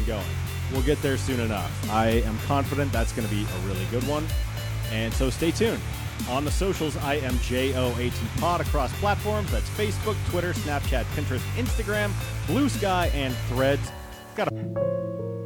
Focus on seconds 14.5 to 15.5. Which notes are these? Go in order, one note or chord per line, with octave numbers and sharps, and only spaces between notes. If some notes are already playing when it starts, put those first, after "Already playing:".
Already playing: A2
F3
C#5
F3 C5
A2
A2 A#4